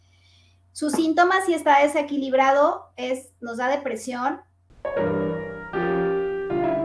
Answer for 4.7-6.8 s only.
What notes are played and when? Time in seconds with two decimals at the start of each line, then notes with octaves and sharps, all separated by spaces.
4.85 C#5
4.96 G2 E3 G3 D4 A#4
5.73 F3 C#4 F4 G4 A#4
6.50 D2 D3 G3 C#4 F4
6.63 E4